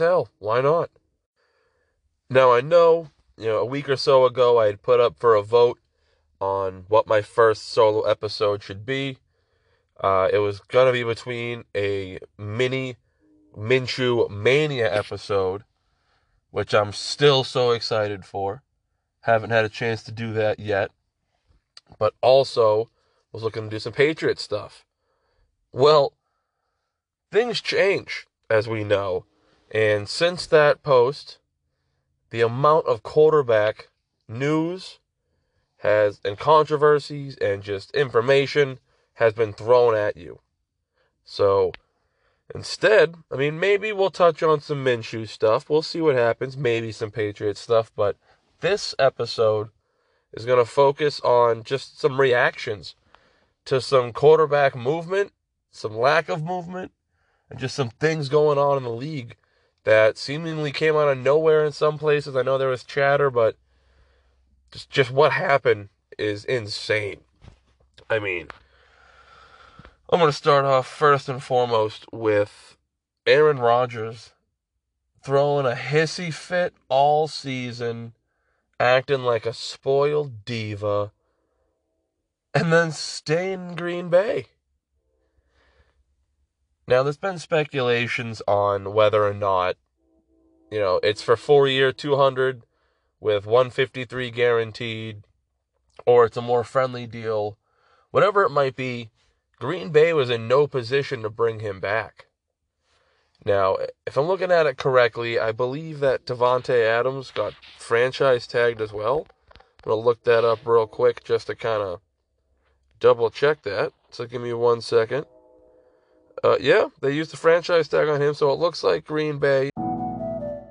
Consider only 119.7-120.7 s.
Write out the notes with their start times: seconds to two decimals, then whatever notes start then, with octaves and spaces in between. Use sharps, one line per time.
119.77 B1 A2 E3 B3 F#5
119.98 F#5
120.19 E5
120.40 D5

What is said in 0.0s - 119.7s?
hell. Why not? Now, I know you know, a week or so ago, I had put up for a vote on what my first solo episode should be. Uh, it was gonna be between a mini Minshew Mania episode, which I'm still so excited for. Haven't had a chance to do that yet, but also was looking to do some Patriot stuff. Well, things change, as we know, and since that post, the amount of quarterback news has and controversies and just information has been thrown at you. So instead, I mean, maybe we'll touch on some Minshew stuff. We'll see what happens. Maybe some Patriot stuff. But this episode is going to focus on just some reactions to some quarterback movement, some lack of movement, and just some things going on in the league that seemingly came out of nowhere in some places. I know there was chatter, but just just what happened is insane. I mean, I'm going to start off first and foremost with Aaron Rodgers throwing a hissy fit all season, acting like a spoiled diva, and then staying in Green Bay. Now, there's been speculations on whether or not, you know, it's for four year 200 with 153 guaranteed, or it's a more friendly deal. Whatever it might be, Green Bay was in no position to bring him back. Now, if I'm looking at it correctly, I believe that Davante Adams got franchise tagged as well. I'm to look that up real quick just to kind of double check that. So give me one second. Uh, yeah, they used the franchise tag on him, so it looks like Green Bay